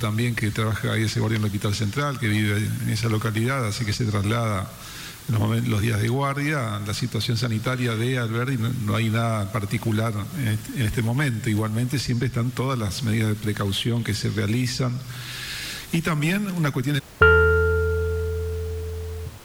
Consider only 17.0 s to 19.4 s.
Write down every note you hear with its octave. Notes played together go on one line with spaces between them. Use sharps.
E2 A4 F6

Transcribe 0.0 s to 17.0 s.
también que trabaja ahí, ese guardia en el Hospital Central, que vive en esa localidad, así que se traslada los, días de guardia, la situación sanitaria de Alberdi no, no hay nada particular en este, momento. Igualmente siempre están todas las medidas de precaución que se realizan. Y también unas cuestiones